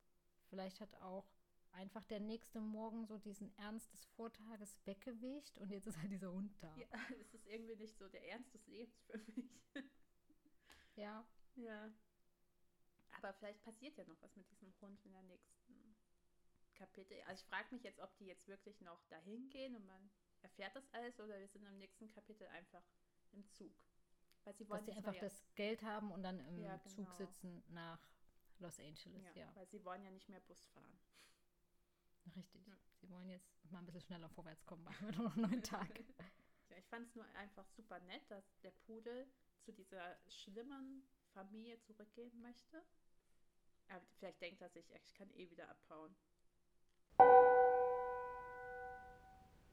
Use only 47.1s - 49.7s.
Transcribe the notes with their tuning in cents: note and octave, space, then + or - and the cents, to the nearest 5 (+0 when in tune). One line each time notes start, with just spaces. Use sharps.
B4 +0 F#5 +45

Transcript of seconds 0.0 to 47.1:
Vielleicht hat auch einfach der nächste Morgen so diesen Ernst des Vortages weggewischt und jetzt ist halt dieser Hund da. Ja, es ist irgendwie nicht so der Ernst des Lebens für mich. Ja. Ja. Aber vielleicht passiert ja noch was mit diesem Hund in der nächsten Kapitel. Also ich frage mich jetzt, ob die jetzt wirklich noch dahin gehen und man erfährt das alles oder wir sind im nächsten Kapitel einfach im Zug. Weil sie wollen Dass sie einfach ja das Geld haben und dann im ja, genau. Zug sitzen nach Los Angeles, ja, ja. Weil sie wollen ja nicht mehr Bus fahren. Richtig. Ja. Sie wollen jetzt mal ein bisschen schneller vorwärts kommen, machen wir noch neun Tage. ja, ich fand es nur einfach super nett, dass der Pudel zu dieser schlimmen Familie zurückgehen möchte. Aber vielleicht denkt er sich, ich kann eh wieder abhauen.